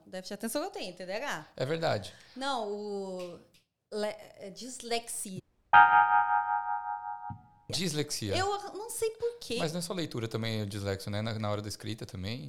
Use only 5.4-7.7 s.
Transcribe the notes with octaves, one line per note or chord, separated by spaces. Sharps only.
F#5 G#5 A#5 D#6 F6 G6